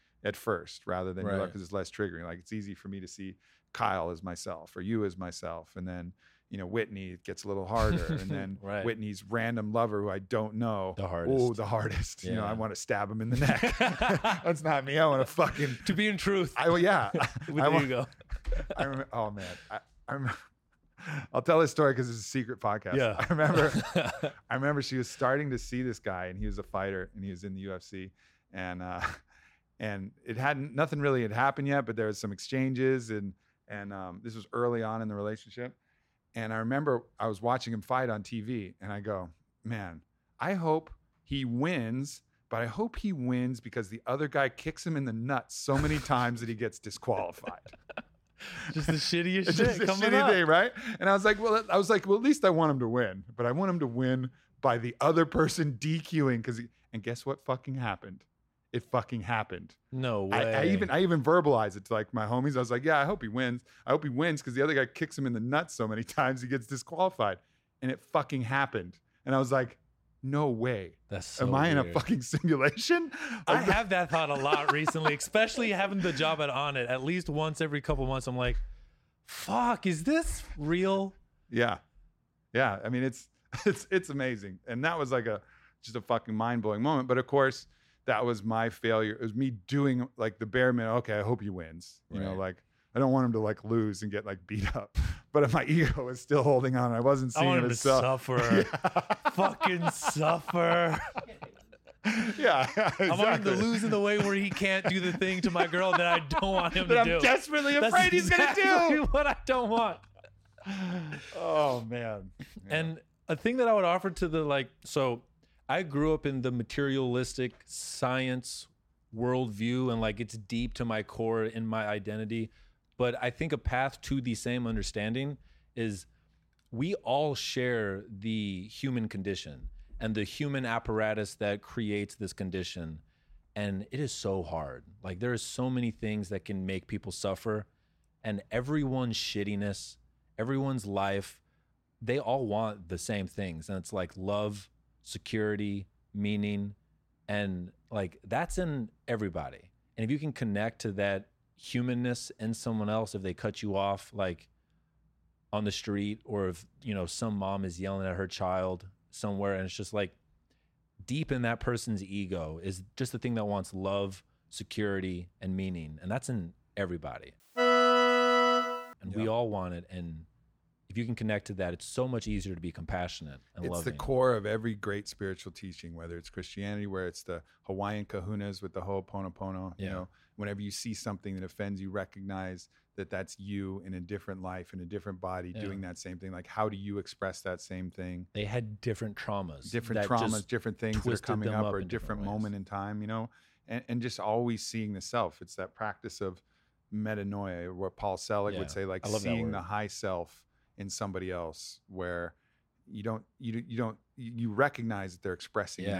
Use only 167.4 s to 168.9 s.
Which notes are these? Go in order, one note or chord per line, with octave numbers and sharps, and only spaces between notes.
B3 E5 B5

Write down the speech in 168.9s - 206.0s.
And we all want it. And if you can connect to that, it's so much easier to be compassionate and it's loving. the core of every great spiritual teaching, whether it's Christianity, where it's the Hawaiian kahunas with the Ho'oponopono. You know, whenever you see something that offends you, recognize that that's you in a different life, in a different body, Yeah. doing that same thing. Like, how do you express that same thing? they had different traumas, different traumas, different things that are coming up, up or a different moment in time, you know, and, and just always seeing the self. It's that practice of metanoia, or what Paul Selig Yeah, would say, like I love that seeing the high self in somebody else, where you don't, you you don't, you recognize that they're expressing Yeah.